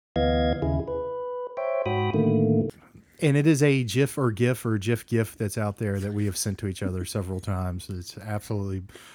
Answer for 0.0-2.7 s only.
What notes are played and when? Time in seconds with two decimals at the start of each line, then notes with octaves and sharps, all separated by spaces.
0.16 D2 E3 B3 D#5 F5 G#6
0.62 D#2 C#3 E4 G#4
0.88 B4
1.57 C5 C#5 E5 G5
1.86 G#2 F#4 G5 B5 D#6
2.14 A2 D3 D#3 A3 A#3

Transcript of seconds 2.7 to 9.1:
laugh. And it is a GIF or GIF or GIF GIF that's out there that we have sent to each other several times. It's absolutely